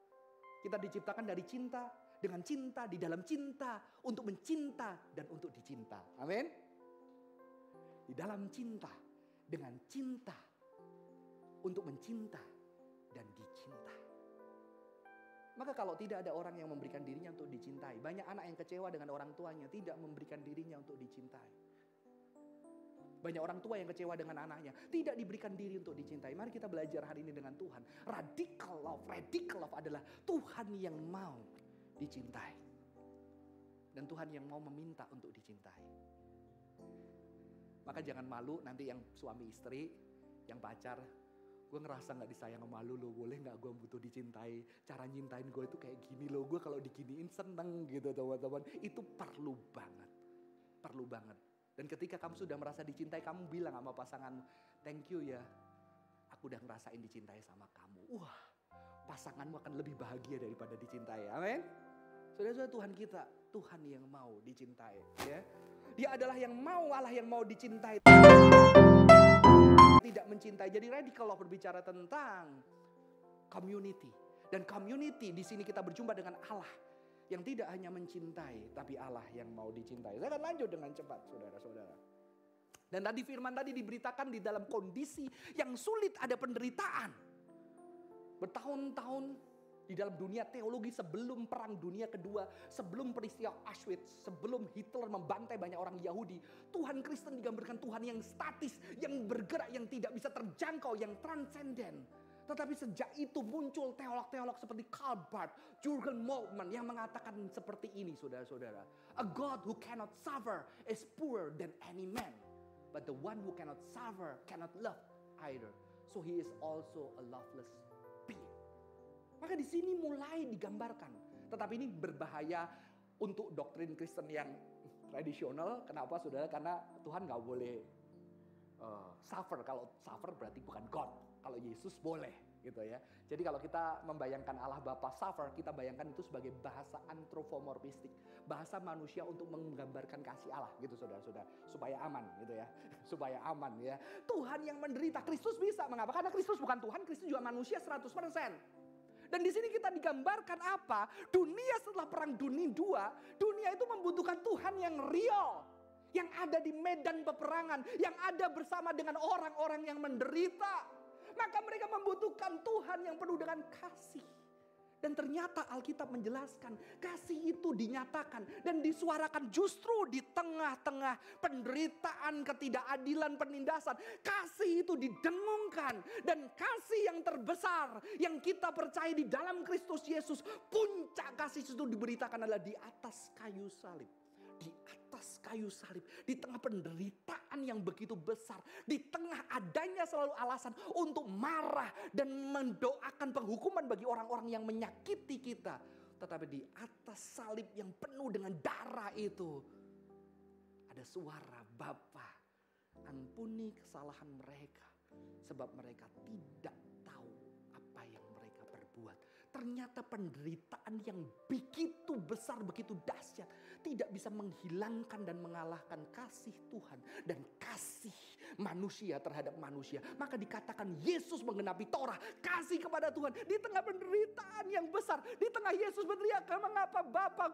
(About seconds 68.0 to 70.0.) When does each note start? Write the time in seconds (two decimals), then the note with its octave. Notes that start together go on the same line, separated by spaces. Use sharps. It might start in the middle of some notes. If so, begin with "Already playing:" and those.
68.06 F2 C3 G3 F5
68.23 D5
68.29 C5
68.52 C5
68.75 F2 C3 G3 D5
69.09 E5
69.44 G1 F2 C3 F3 B5
69.78 C6